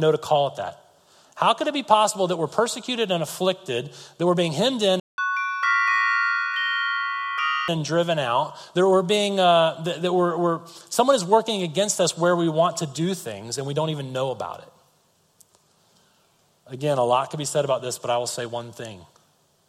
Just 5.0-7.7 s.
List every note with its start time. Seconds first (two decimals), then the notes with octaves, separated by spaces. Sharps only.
5.18 C#6 F#6
5.37 D7
5.63 C#6 D6 F6 A#6 B6
5.87 C#6 D6 A#6 D#7
6.54 A#6 G7
7.38 D6 D#6 F6 A#6 D7 F7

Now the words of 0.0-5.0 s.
know to call it that? How could it be possible that we're persecuted and afflicted, that we're being hemmed in